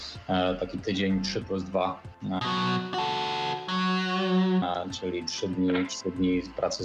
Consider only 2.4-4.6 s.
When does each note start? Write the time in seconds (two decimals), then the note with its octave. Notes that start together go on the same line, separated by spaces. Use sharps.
2.41 B2 F#3
2.94 F#4 A4
3.68 F#3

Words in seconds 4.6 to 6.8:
czyli 3 dni, 3 dni pracy